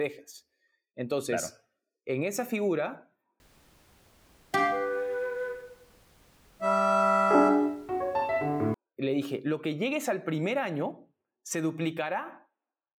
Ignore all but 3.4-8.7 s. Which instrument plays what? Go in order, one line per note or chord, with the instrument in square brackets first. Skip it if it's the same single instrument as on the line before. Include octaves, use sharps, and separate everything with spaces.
[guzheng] G4 [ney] F5
[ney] B4
[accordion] G3 E5
[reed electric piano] D4 F#4 G#4
[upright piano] F#4
C#5
A5
E5
D3
A2